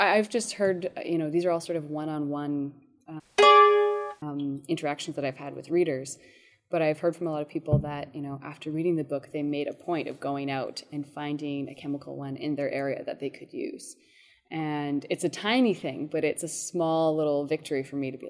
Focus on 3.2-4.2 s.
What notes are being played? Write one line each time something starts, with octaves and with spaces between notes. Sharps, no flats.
G#4 D5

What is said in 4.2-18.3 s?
interactions that I've had with readers. But I've heard from a lot of people that, you know, after reading the book, they made a point of going out and finding a chemical one in their area that they could use. And it's a tiny thing, but it's a small little victory for me to be